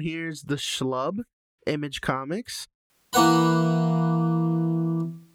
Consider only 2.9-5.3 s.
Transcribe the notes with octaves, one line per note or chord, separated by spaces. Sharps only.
E3 A#3 B4 F#5 B5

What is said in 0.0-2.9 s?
here is the Schlub Image Comics,